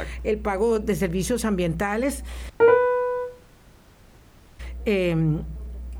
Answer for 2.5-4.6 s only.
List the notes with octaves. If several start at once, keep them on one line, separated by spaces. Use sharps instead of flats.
A#4
B4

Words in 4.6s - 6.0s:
Em,